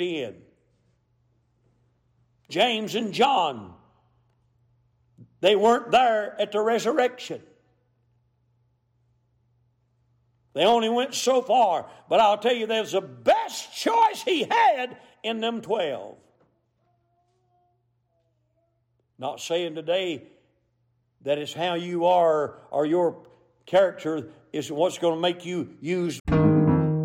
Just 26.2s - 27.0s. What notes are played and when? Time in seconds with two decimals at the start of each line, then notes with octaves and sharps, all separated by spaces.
26.28 D3
26.31 G2 D#3
26.44 G#2
26.55 G2
26.67 F2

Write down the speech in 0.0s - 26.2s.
the end. James and John, they weren't there at the resurrection. They only went so far, but I'll tell you, there's the best choice he had in them 12. Not saying today that it's how you are or your character is what's going to make you use